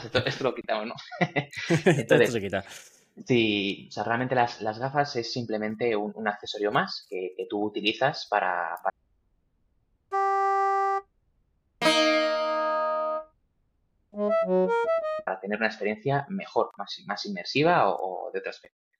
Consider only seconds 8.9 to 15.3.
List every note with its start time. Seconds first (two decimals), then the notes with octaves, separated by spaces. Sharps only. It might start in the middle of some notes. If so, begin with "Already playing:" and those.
10.12 G4
11.82 A#3 D#4
14.15 G#3
14.29 E5
14.44 F#3
14.67 A#4
14.87 E5
15.02 D#5